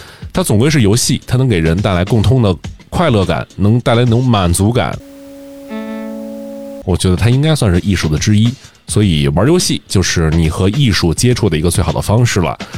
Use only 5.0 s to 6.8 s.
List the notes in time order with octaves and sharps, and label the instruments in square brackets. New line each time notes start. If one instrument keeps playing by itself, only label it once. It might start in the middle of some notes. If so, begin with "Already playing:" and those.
Already playing: [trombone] C#4
[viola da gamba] A3